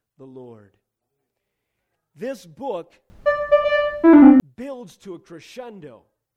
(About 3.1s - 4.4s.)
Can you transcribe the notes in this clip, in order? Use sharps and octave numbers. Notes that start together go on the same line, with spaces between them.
D5
D5
D5
E4
D4
C4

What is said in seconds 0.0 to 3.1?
the Lord. This book